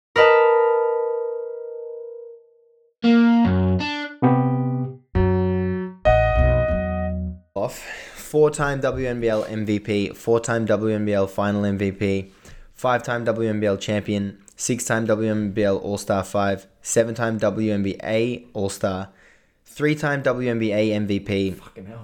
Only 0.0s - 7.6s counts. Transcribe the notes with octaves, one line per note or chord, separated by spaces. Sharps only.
A#4 B4 D#5 A5
A#3
F#2
D4
C3 B3 G4
F#2 F#3
A1 D#5 F#5
B1 F2
E2 F#3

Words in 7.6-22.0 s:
off. Four-time WNBL MVP, four-time WNBL Final MVP, five-time WNBL champion, six-time WNBL All-Star Five, seven-time WNBA All-Star, three-time WNBA MVP,